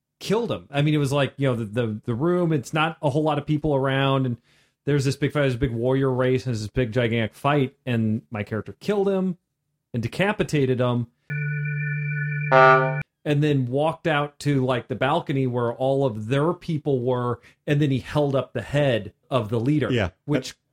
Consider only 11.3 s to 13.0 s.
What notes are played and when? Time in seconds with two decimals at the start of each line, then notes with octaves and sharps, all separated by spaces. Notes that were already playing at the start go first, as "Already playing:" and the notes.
Already playing: D3
12.52 C3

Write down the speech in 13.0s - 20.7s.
and then walked out to like the balcony where all of their people were. And then he held up the head of the leader. Yeah. Which